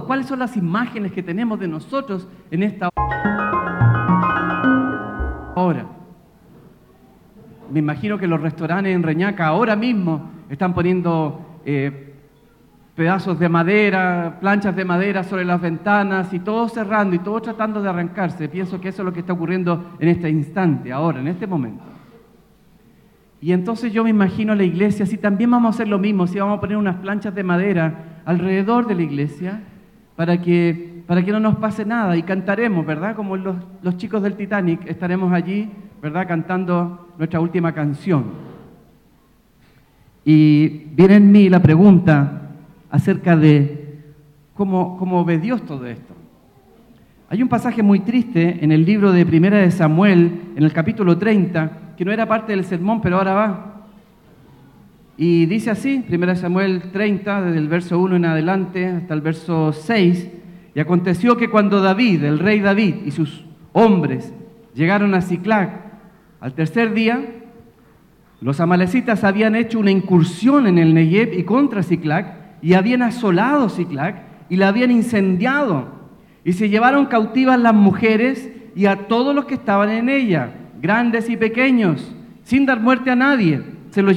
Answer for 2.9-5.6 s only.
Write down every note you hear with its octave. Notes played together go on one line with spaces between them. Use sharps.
C2 G#5 C6
F#6 A#6
G#3 F6 G#6
D#6 F#6
F3 C6 D#6
F6 G#6
A#2 F6 G#6
D#6 F#6
F3 A#5 C#6
C6 D#6
F#6
F3 F6 G#6
D#6 F#6
C4 D#6 F#6
G#3
C2